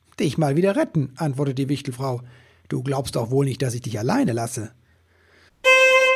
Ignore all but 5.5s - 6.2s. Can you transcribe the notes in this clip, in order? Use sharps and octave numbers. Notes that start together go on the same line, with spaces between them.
C5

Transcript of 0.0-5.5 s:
Dich mal wieder retten, antwortete die Wichtelfrau. Du glaubst doch wohl nicht, dass ich dich alleine lasse.